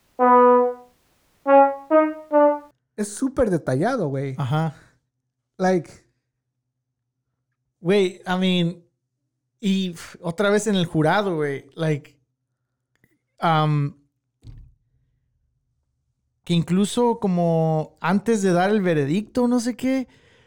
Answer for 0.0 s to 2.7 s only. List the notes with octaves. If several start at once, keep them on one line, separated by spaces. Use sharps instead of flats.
B3
C#4
D#4
D4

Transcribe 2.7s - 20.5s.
es súper detallado, güey. Ajá. Like, Güey, I mean, y otra vez en el jurado, güey, like, um, que incluso como antes de dar el veredicto, no sé qué,